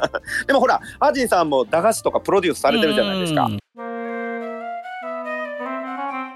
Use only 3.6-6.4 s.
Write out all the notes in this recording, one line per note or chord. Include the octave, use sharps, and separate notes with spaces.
A#3 C5
C#5
C5
E5
F5
F#5
B3 E5
D#5
D5
B3
C4 E5
C4 F#5
C#4
C4 G5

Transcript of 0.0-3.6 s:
でもほらアジンさんも駄菓子とかプロデュースされてるじゃないですかうん。